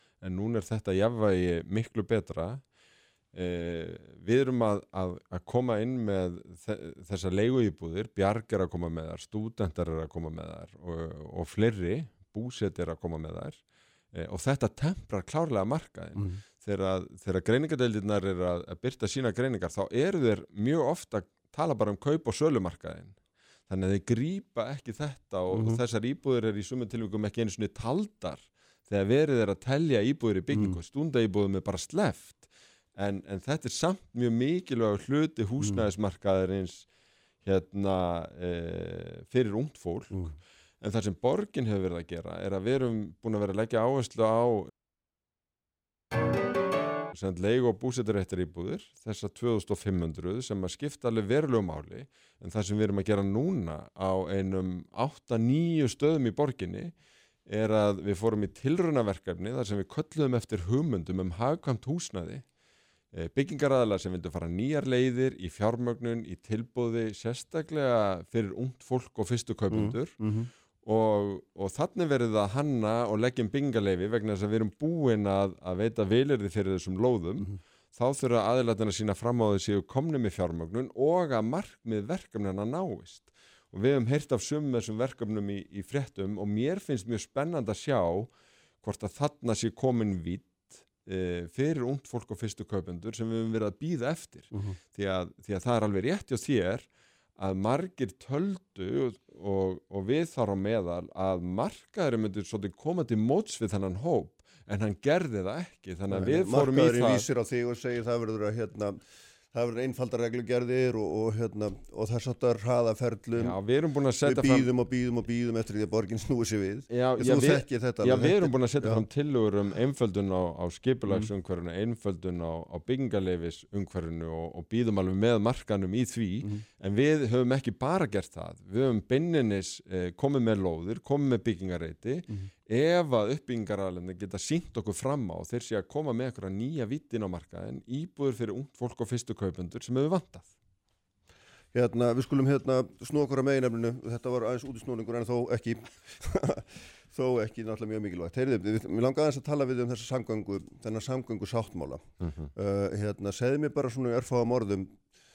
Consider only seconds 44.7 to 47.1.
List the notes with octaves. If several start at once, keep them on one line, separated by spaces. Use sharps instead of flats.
F#2 B2 D#3
G3 B3
F#3 G3 C#4
D3 E3 C#5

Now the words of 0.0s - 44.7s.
en núna er þetta jafnvægi miklu betra. Eh, við erum að, að, að koma inn með þessa leiguýbúðir, Bjarg er að koma með þar stúdendar er að koma með þar og, og fleiri, búset er að koma með þar eh, og þetta temprar klárlega markaðin mm. þegar, þegar greiningadeildirnar er að, að byrta sína greiningar þá eru þeir mjög ofta tala bara um kaup og sölumarkaðin þannig að þeir grýpa ekki þetta og mm -hmm. þessar íbúður er í sumum tilvægum ekki einu svoni taldar þegar verið er að telja íbúður í byggingu mm. stundaíbúðum er bara sleft en, en þetta er samt mjög mikilvæg hluti húsnæðismarkaðarins hérna e, fyrir ungt fólk mm en það sem borgin hefur verið að gera er að við erum búin að vera að leggja áherslu á